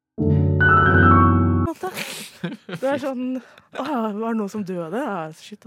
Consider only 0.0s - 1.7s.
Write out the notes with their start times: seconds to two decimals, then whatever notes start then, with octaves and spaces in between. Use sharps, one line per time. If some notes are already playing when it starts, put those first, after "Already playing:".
0.18 F#2 D3 F#3 A3
0.61 F#6
0.69 E6
0.77 F#6
0.86 F#2 E3 B3 G6
0.94 F#6
1.03 E6
1.11 C#6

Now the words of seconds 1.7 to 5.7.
måte. Det er sånn Å, var det noen som døde? Shit,